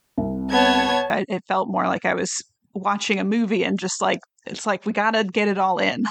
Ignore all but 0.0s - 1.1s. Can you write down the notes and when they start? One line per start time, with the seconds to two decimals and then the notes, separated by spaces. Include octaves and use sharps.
0.18 C2 C3
0.52 B3 C#5 A5 G#6